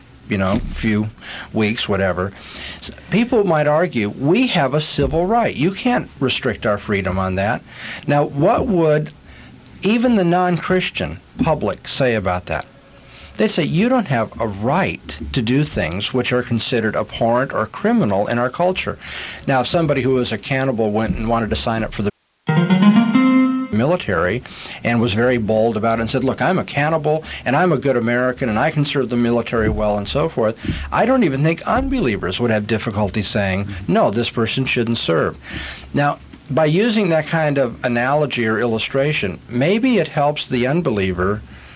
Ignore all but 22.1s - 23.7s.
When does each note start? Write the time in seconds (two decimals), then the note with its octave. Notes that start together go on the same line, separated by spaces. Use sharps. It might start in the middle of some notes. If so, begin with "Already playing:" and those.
22.49 D#3
22.57 F3
22.70 F#3
22.82 G#3
22.96 A#3
23.15 C4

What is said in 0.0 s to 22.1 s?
you know, few weeks, whatever. People might argue we have a civil right. You can't restrict our freedom on that. Now, what would even the non-Christian public say about that? They say you don't have a right to do things which are considered abhorrent or criminal in our culture. Now, if somebody who was a cannibal went and wanted to sign up for the